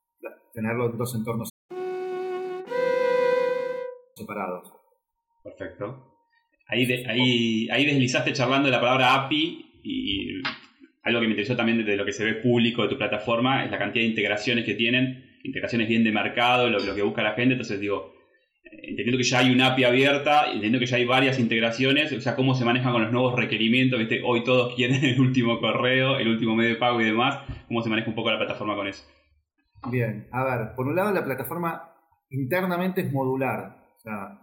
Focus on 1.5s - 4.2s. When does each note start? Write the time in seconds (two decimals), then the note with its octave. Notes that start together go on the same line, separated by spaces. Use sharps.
1.73 F#4
2.69 B4 C5